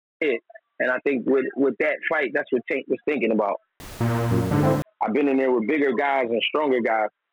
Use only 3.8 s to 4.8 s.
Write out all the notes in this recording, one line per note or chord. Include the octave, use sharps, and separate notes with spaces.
A#2
F#2
G#2 D3
C4 E4 C5